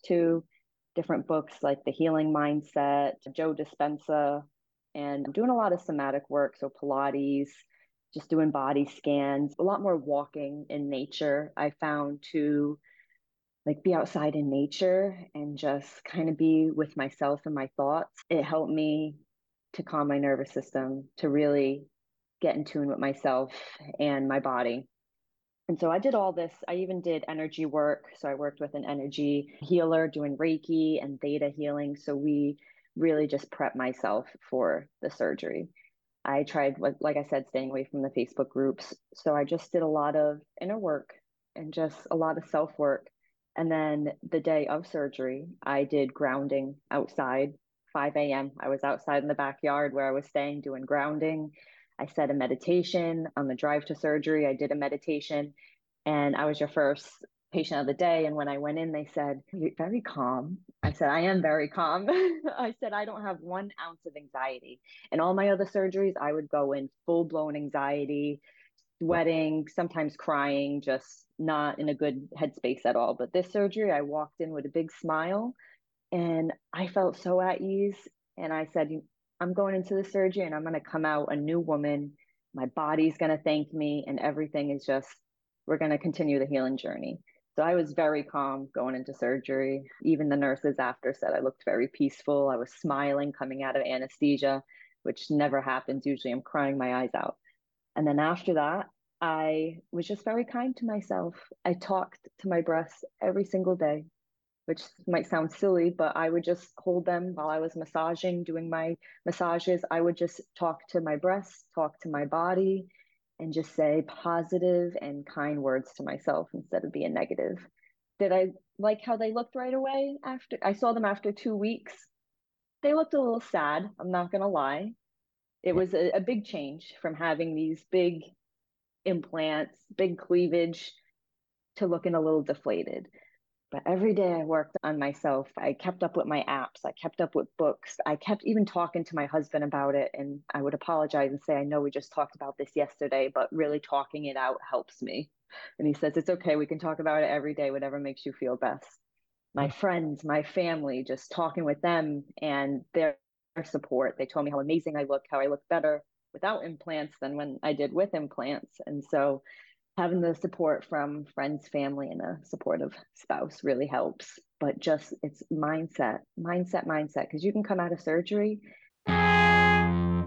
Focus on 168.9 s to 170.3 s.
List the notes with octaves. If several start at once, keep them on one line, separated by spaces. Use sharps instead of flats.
F2 G#4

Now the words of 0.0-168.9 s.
too. Different books like The Healing Mindset, Joe Dispenza, and I'm doing a lot of somatic work. So, Pilates, just doing body scans, a lot more walking in nature. I found to like be outside in nature and just kind of be with myself and my thoughts. It helped me to calm my nervous system, to really get in tune with myself and my body. And so I did all this. I even did energy work. So I worked with an energy healer doing Reiki and theta healing. So we really just prepped myself for the surgery. I tried, like I said, staying away from the Facebook groups. So I just did a lot of inner work and just a lot of self work and then the day of surgery, I did grounding outside, 5 a.m. I was outside in the backyard where I was staying doing grounding. I said a meditation on the drive to surgery. I did a meditation, and I was your first patient of the day. And when I went in, they said, You're very calm. I said, I am very calm. I said, I don't have one ounce of anxiety. And all my other surgeries, I would go in full blown anxiety, sweating, sometimes crying, just not in a good headspace at all. But this surgery, I walked in with a big smile and I felt so at ease. And I said, I'm going into the surgery and I'm going to come out a new woman. My body's going to thank me, and everything is just, we're going to continue the healing journey. So I was very calm going into surgery. Even the nurses after said I looked very peaceful. I was smiling coming out of anesthesia, which never happens. Usually I'm crying my eyes out. And then after that, I was just very kind to myself. I talked to my breasts every single day, which might sound silly, but I would just hold them while I was massaging, doing my massages. I would just talk to my breasts, talk to my body, and just say positive and kind words to myself instead of being negative. Did I like how they looked right away after I saw them after two weeks? They looked a little sad, I'm not going to lie. It was a, a big change from having these big implants, big cleavage to looking a little deflated. But every day I worked on myself. I kept up with my apps. I kept up with books. I kept even talking to my husband about it. And I would apologize and say, I know we just talked about this yesterday, but really talking it out helps me. And he says, It's okay. We can talk about it every day, whatever makes you feel best. My mm. friends, my family, just talking with them and their support. They told me how amazing I look, how I look better without implants than when I did with implants. And so having the support from friends, family, and a supportive spouse really helps. But just it's mindset, mindset, mindset, because you can come out of surgery